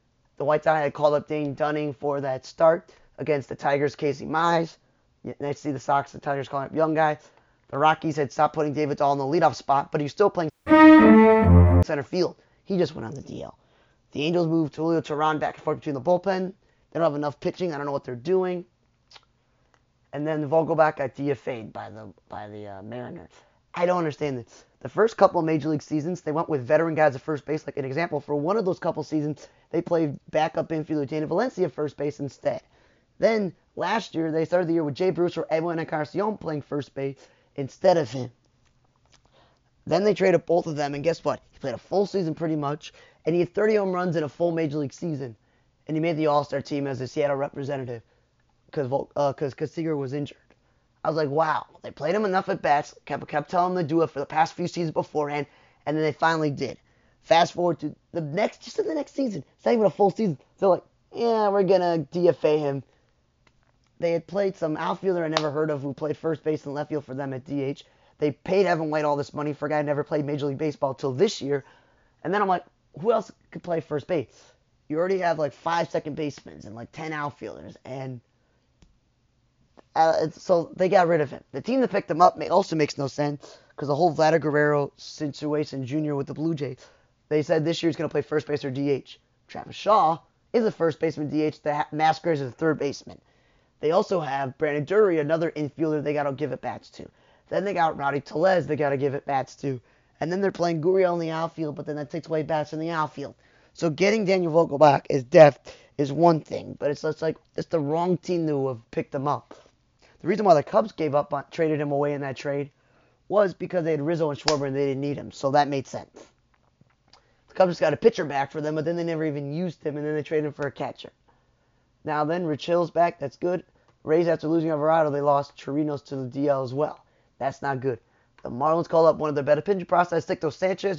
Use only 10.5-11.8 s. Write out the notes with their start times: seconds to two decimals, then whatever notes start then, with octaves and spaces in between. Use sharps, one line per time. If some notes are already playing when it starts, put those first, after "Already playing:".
10.68 D#4
11.03 A3
11.46 F2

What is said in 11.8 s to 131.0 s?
center field. He just went on the DL. The Angels moved Julio Teheran back and forth between the bullpen. They don't have enough pitching. I don't know what they're doing. And then Vogelbach got DFA'd by the by the uh, Mariners. I don't understand this. The first couple of major league seasons, they went with veteran guys at first base. Like an example, for one of those couple seasons, they played backup infielder Daniel Valencia first base instead. Then last year, they started the year with Jay Bruce or Edwin Encarnacion playing first base instead of him. Then they traded both of them, and guess what? He played a full season pretty much, and he had 30 home runs in a full major league season, and he made the All Star team as a Seattle representative because uh, Seager was injured. I was like, wow, they played him enough at bats, kept kept telling him to do it for the past few seasons beforehand, and then they finally did. Fast forward to the next, just in the next season, it's not even a full season. They're like, yeah, we're gonna DFA him. They had played some outfielder I never heard of who played first base and left field for them at DH. They paid Evan White all this money for a guy who never played Major League Baseball till this year. And then I'm like, who else could play first base? You already have like five second basemen and like 10 outfielders. And uh, so they got rid of him. The team that picked him up also makes no sense because the whole Vladimir Guerrero situation, Jr. with the Blue Jays, they said this year he's going to play first base or DH. Travis Shaw is a first baseman DH. The Masquerades is a third baseman. They also have Brandon Drury, another infielder they got to give it bats to. Then they got Rowdy Tellez they got to give it bats to. And then they're playing Gurriel in the outfield, but then that takes away bats in the outfield. So getting Daniel Vogelbach is depth is one thing, but it's just like it's the wrong team to have picked him up. The reason why the Cubs gave up on traded him away in that trade was because they had Rizzo and Schwarber and they didn't need him, so that made sense. The Cubs just got a pitcher back for them, but then they never even used him, and then they traded him for a catcher. Now then, Rich Hill's back, that's good. Rays after losing Alvarado, they lost Chirinos to the DL as well. That's not good. The Marlins call up one of their better pitching prospects, Sixto Sanchez.